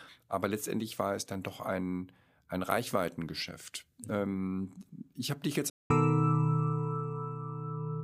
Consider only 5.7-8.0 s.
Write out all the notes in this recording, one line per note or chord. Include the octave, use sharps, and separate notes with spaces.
B2 D#3 A4 B5 D6 E6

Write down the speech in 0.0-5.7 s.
aber letztendlich war es dann doch ein, ein Reichweitengeschäft. Ähm, ich habe dich jetzt